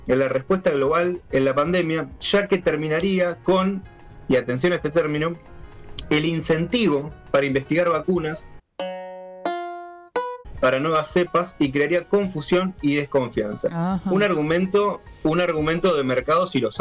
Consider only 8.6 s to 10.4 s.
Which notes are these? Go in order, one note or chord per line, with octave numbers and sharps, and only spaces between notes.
F#3
F4
B4